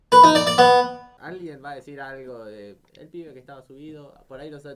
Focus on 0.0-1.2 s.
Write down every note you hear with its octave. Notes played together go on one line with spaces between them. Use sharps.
B4
D#4
D5
D5
B3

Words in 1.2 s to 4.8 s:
Alguien va a decir algo de el pibe que estaba subido, por ahí no sabe